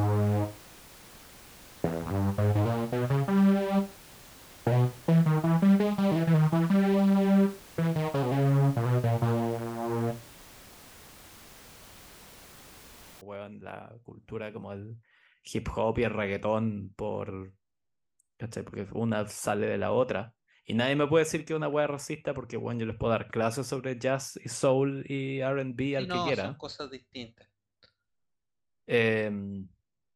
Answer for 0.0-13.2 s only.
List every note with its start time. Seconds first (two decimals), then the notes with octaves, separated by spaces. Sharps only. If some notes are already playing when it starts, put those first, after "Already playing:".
Already playing: G#2
1.84 E2
2.06 E2
2.11 G2
2.38 G#2
2.55 G#2
2.65 A#2
2.92 B2
3.10 C#3
3.28 G3
4.67 A#2
4.72 B2
5.08 E3
5.26 D#3
5.44 E3
5.62 G3
5.80 G#3
5.98 G3
6.11 D#3
6.16 E3
6.27 E3
6.34 D#3
6.52 E3
6.70 G3
7.78 E3
7.95 D#3
8.14 C#3
8.23 B2
8.31 C#3
8.76 A#2
8.85 B2
9.04 A#2
9.22 A#2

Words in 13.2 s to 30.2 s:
weón, la cultura como el, hip hop y el reggaetón por, ¿cachai? Porque una sale de la otra. Y nadie me puede decir que es una wea racista porque, bueno, yo les puedo dar clases sobre jazz y soul y R&B al que no, son quiera. cosas distintas. Em,